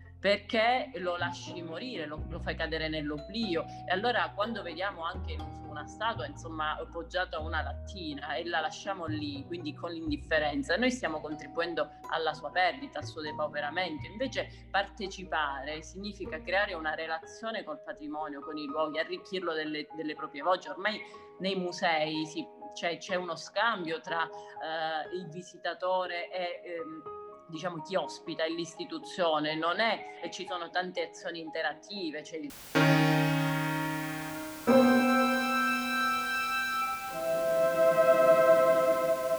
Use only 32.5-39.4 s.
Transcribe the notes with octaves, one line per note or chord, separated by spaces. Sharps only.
D#3 C#4 D#4
B3 C5 G5 E6
C5 E5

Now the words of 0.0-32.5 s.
perché lo lasci morire, lo, lo, fai cadere nell'oblio. E allora quando vediamo anche una statua, insomma, appoggiata a una lattina e la lasciamo lì, quindi con l'indifferenza, noi stiamo contribuendo alla sua perdita, al suo depauperamento. Invece partecipare significa creare una relazione col patrimonio, con i luoghi, arricchirlo delle, delle proprie voci. Ormai nei musei si, cioè, c'è uno scambio tra eh, il visitatore e... Ehm, diciamo chi ospita l'istituzione non è e ci sono tante azioni interattive c'è il